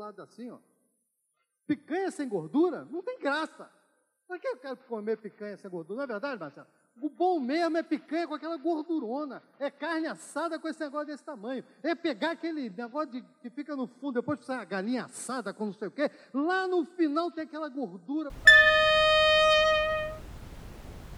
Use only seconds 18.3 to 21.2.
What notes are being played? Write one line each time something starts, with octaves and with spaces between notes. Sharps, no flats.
D#5 A6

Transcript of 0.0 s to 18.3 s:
lado assim, ó. Picanha sem gordura não tem graça. Para que eu quero comer picanha sem gordura? Não é verdade, Marcelo? O bom mesmo é picanha com aquela gordurona. É carne assada com esse negócio desse tamanho. É pegar aquele negócio de, que fica no fundo, depois precisa a galinha assada com não sei o quê. Lá no final tem aquela gordura,